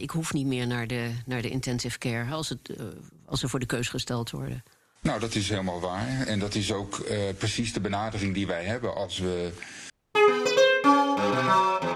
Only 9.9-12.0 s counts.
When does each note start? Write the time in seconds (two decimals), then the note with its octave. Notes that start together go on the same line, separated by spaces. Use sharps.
10.15 G#4
10.28 B3
10.45 B4
10.57 C5
10.84 C#4
11.17 G2
11.32 B2
11.48 F#3
11.82 E2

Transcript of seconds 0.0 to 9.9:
ik hoef niet meer naar de, naar de intensive care als, het, uh, als ze voor de keus gesteld worden. Nou, dat is helemaal waar. En dat is ook uh, precies de benadering die wij hebben als we